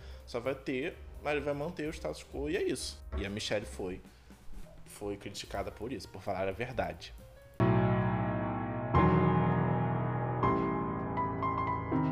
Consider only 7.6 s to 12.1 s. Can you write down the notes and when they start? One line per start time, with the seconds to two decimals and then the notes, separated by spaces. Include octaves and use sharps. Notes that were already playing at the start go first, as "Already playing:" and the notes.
Already playing: B1 A2 F#3
8.94 E1 E2 D#3 F#3 C6
10.43 A1 A2 G3 C6
11.17 B5
11.43 C6
11.58 C6
11.67 B5
11.91 C3 D#3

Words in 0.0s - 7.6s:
Só vai ter, mas ele vai manter o status quo e é isso. E a Michelle foi foi criticada por isso, por falar a verdade.